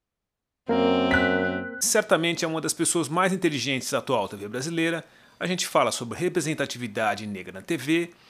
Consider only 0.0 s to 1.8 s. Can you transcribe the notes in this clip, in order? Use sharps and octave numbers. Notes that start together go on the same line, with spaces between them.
F#2 A#3 C4 A#4
F#6 B6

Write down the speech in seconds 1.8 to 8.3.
certamente é uma das pessoas mais inteligentes da atual TV brasileira, a gente fala sobre representatividade negra na TV